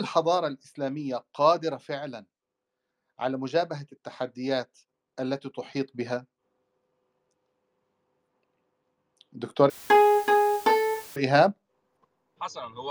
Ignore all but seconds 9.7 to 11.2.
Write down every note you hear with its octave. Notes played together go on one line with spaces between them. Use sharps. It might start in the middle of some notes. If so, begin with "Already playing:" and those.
G#4
G#4
A4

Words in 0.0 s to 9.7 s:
الحضارة الإسلامية قادرة فعلا على مجابهة التحديات التي تحيط بها؟ دكتور